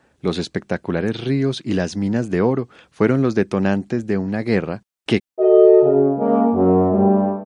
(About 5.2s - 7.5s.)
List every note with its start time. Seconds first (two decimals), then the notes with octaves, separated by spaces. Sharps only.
5.39 F#4 A4 D#5
5.83 C#3
6.18 C#3 G#3 A#3
6.53 F#2
6.92 G2 G3 A3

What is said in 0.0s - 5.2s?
Los espectaculares ríos y las minas de oro fueron los detonantes de una guerra que